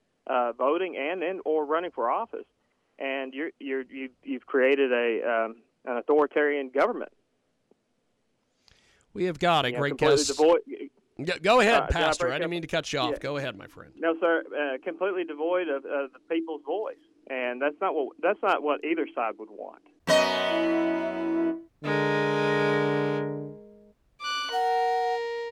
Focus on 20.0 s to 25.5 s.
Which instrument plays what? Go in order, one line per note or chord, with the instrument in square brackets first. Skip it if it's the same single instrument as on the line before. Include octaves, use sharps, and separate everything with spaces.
[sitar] F#2 B3 D#5
[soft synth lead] E4
[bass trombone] D3 [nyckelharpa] G#3 A#4
[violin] D6 F#6
[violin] A#4 [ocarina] F#5